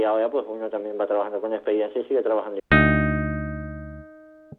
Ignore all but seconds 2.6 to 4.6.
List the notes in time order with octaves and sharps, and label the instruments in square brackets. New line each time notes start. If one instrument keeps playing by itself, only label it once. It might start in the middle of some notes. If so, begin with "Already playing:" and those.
[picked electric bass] D2 [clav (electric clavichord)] D#4